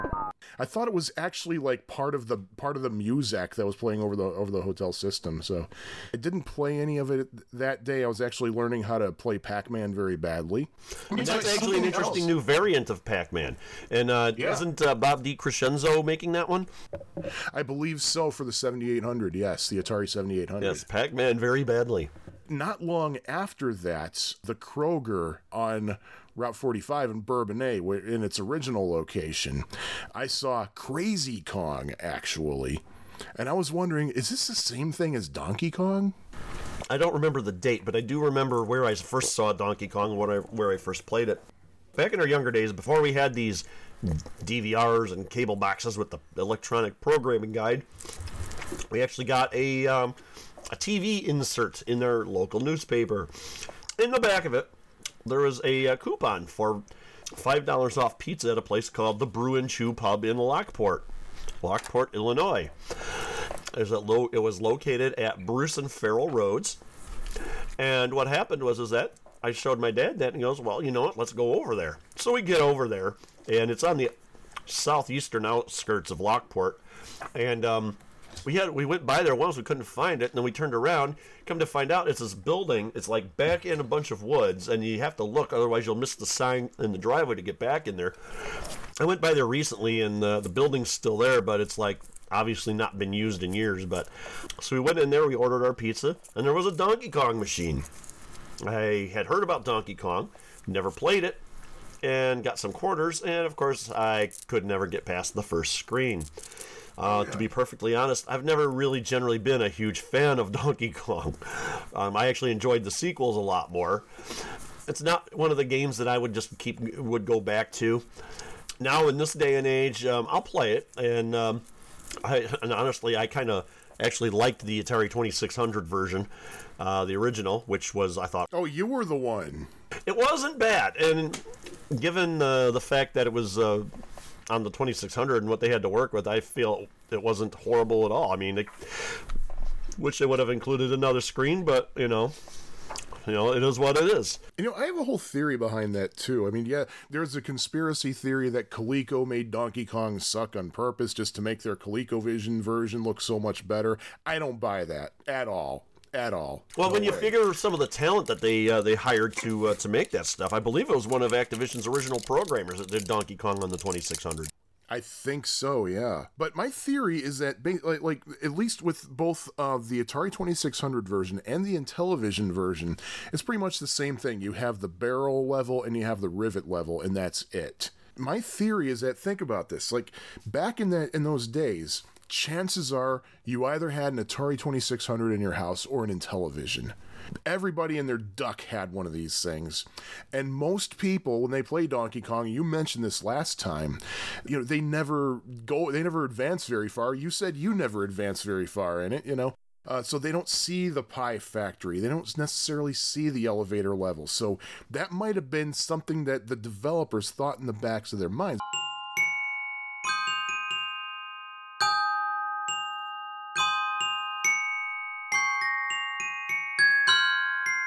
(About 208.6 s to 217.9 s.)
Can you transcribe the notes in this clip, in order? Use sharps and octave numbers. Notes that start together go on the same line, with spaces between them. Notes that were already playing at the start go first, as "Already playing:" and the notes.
Already playing: G#5 C6 F6
F7
C#7
C6 D#6 G6 D#7
F7
D#7
F7
G#5 D#6 G6
F7
G#5 C6 D#6 G6 D#7
F7
C#7
G#5 C#6 G6 C7
A#6
F7
D#7
C#7
G#6
C6 F6 G6
C7